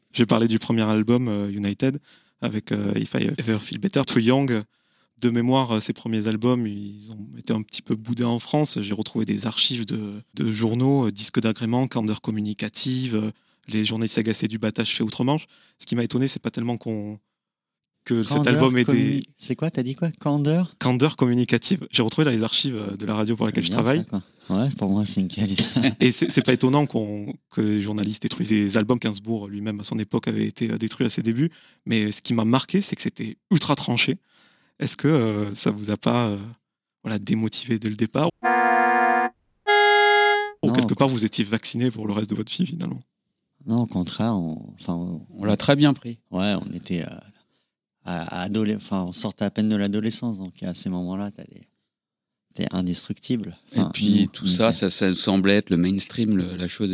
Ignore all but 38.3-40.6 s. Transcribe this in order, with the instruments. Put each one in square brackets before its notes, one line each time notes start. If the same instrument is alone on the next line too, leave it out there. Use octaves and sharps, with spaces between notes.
[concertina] A#3 B3 F4
[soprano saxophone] G#4 [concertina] F5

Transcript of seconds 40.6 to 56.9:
Non, ou quelque part vous étiez vacciné pour le reste de votre vie finalement? Non, au contraire, on, enfin, on- On l'a très bien pris. ouais, on était euh, à, à adole- enfin, on sortait à peine de l'adolescence, donc à ces moments-là, t'as des- t'es indestructible. Enfin, Et puis nous, tout ça, ça, ça semblait être le mainstream, le- la chose